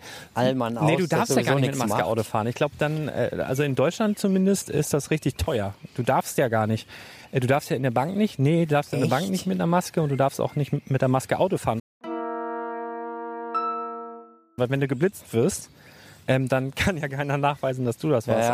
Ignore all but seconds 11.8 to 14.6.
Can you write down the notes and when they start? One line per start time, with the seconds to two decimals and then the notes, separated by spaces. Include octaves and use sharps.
12.04 A#3 E4
13.54 E6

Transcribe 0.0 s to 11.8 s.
Allmann aus. Nee, du darfst ja gar nicht mit Maske macht. Auto fahren. Ich glaube dann, äh, also in Deutschland zumindest ist das richtig teuer. Du darfst ja gar nicht. Äh, Du darfst ja in der Bank nicht. Nee, du darfst in der Echt? Bank nicht mit einer Maske und du darfst auch nicht mit der Maske Auto fahren,